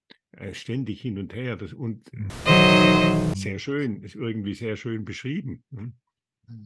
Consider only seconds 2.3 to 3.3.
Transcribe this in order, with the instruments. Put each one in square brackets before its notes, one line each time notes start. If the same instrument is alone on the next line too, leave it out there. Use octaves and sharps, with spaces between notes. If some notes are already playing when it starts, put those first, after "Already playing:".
[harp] B1 D#3 E3 [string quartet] F#3 C5 D#5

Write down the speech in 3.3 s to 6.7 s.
sehr schön, ist irgendwie sehr schön beschrieben. Ne?